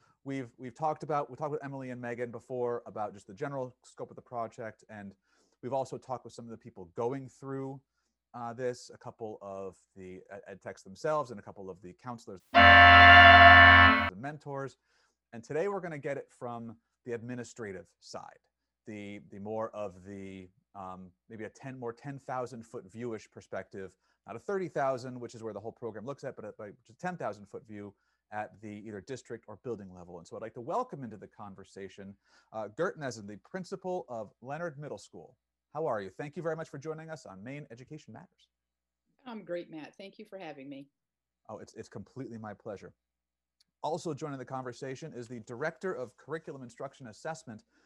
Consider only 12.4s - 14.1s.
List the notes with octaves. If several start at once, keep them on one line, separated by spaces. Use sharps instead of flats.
F2 A3 D5 F5